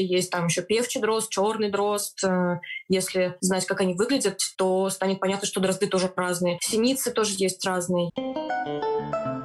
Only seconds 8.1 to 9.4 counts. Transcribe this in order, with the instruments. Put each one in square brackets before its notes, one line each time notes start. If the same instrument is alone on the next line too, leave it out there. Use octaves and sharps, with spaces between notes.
[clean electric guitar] C4
D#4
F#5
D3
A4
D2
E5
C3